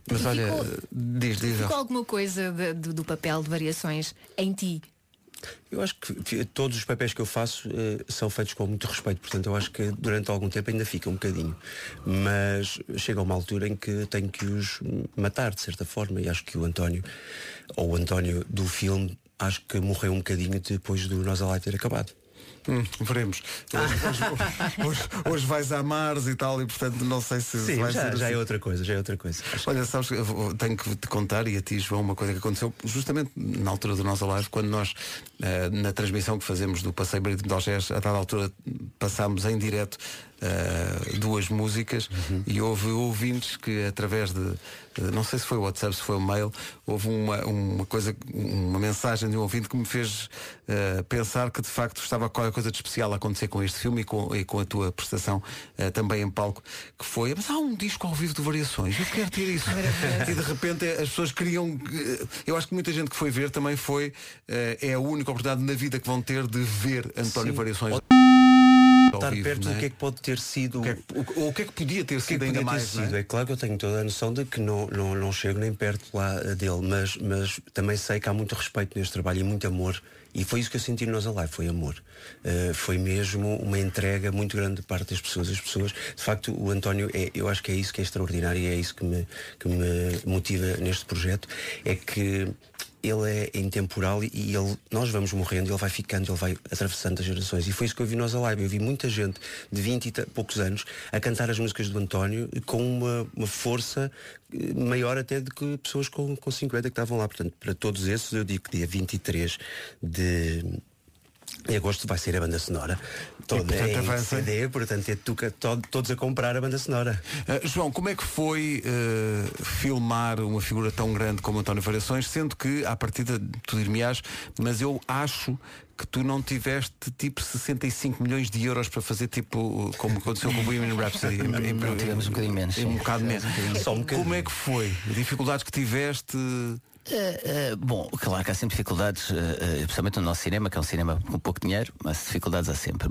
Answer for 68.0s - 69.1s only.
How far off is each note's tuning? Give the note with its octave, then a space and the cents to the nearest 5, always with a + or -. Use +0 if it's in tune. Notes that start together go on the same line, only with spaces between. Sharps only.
C4 -35